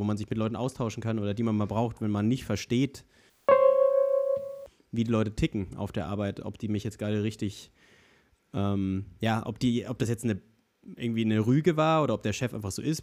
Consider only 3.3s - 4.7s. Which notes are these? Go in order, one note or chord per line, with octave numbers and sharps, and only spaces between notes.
C5 C#5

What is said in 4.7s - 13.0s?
wie die Leute ticken auf der Arbeit, ob die mich jetzt gerade richtig, ähm, ja, ob die, ob das jetzt eine irgendwie eine Rüge war oder ob der Chef einfach so ist.